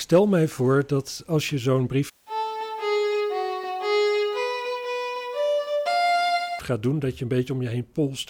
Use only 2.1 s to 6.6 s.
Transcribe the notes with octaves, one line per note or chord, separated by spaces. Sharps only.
A4
G#4
F#4
G#4
B4
B4
D5
F5